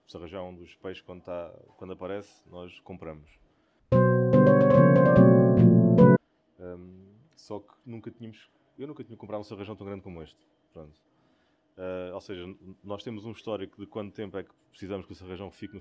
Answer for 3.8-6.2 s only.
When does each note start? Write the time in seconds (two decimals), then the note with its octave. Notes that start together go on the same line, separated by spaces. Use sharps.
3.92 B2 F#3 B3 C5
4.33 D3 G3 B3 C5
4.47 C#5
4.61 C#5
4.70 C5
4.74 C#3 F3 A#3 C#5
4.96 C5
5.06 D5
5.16 B2 F#3 A3 C4 C#5
5.57 A#2 F3 A3
5.98 C#3 F#3 A3 B4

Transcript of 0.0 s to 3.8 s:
O sarrajão é um dos peixes, quando, está, quando aparece, nós compramos.